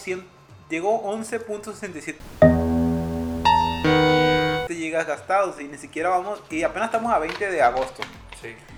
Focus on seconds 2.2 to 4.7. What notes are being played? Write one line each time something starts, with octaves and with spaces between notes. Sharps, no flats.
E2 D#5
A5 A#5
D#3 B4 F#5